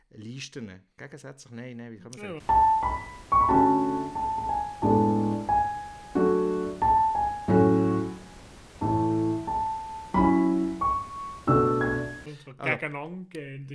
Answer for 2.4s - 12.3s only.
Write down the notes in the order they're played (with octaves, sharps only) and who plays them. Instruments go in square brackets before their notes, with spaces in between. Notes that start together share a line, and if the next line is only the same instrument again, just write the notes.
[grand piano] A5
B5
C#6
B5
[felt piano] D3 A3 C#4 F#4 [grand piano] A5
[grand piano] A5
A5
G#5
[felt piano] A2 G#3 B3 D4 [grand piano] A5
[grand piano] G#5
[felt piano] F#3 A3 D4 F#4
[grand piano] A5
G#5
[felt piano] A2 F#3 C#4 F#4
[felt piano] A2 E3 A3 [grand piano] A5
[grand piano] A5
[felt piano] F#3 C#4 E4 [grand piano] B5
[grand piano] C#6
[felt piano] B2 A3 D4 F#4 [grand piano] E6
[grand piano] G#6